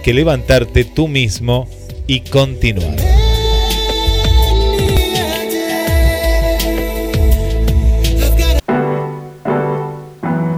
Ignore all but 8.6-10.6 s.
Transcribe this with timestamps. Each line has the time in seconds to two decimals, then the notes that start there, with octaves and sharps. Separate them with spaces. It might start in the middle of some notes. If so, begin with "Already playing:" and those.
8.68 D3 G3 B3 F#4 A4
9.45 D3 G3 B3 F#4 A4
10.23 F#2 E3 B3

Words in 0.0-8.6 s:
que levantarte tú mismo y continuar.